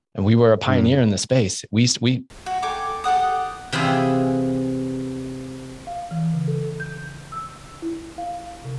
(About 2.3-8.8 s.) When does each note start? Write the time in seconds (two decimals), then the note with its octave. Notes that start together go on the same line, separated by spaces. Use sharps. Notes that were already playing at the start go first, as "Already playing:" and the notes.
2.46 F#4
2.62 A4 G5 G#5 D6
3.04 G4 A4 F#5 D#6
3.72 C3 E3 E4 F4 G#4
5.87 F5
6.11 E3
6.34 C#3
6.47 A4
6.80 G6
7.32 E6
7.82 E4
8.18 F5
8.65 C3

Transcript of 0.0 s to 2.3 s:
And we were a pioneer mm. in the space. We, we,